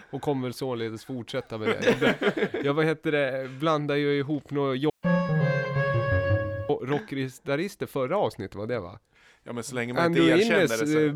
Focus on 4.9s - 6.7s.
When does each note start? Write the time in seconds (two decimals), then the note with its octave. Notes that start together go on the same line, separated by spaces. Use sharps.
5.04 F3 C#5
5.29 D#3
5.40 C#3 C5
5.76 C#3 C#5
5.94 A#2
6.11 F#2
6.29 G#2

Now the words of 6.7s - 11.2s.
rockgitarrister förra avsnittet, var det va? Ja men så länge man inte Andrew erkänner Innes det eh, så...